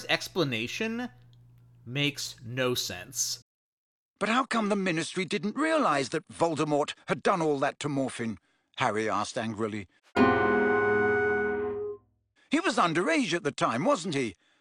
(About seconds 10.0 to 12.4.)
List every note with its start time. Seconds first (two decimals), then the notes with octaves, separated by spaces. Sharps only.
10.16 B1 E2 G#2 C4 F4 G4 G#4 F#5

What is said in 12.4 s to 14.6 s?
He was underage at the time, wasn't he?